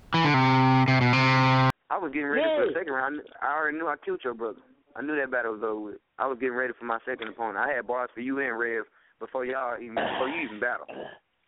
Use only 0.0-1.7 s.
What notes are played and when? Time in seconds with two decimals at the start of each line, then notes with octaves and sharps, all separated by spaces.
0.14 E3
0.24 D3
0.34 C3
0.88 C3
1.01 B2
1.13 C3